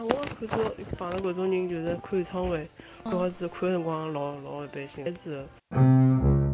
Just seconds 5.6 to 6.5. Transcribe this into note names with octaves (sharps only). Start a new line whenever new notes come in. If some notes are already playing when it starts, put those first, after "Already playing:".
C3
C#2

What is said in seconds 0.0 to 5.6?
我也看到碰到搿种人，就是看演唱会，看好子看个辰光老老一般性，但之后